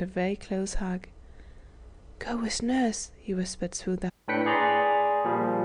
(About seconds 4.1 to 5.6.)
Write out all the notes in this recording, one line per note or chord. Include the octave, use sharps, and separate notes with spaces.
A2 D4 B4 G5 B6 C#7
G#4 D5 A#5 C6
A#2 F3 G3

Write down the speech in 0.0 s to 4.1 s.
a very close hug. Go with nurse, he whispered through the